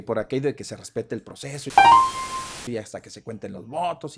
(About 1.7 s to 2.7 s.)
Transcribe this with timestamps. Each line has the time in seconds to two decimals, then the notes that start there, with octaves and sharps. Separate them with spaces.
1.78 G5
1.85 A#5
1.92 C6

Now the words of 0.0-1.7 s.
por aquello de que se respete el proceso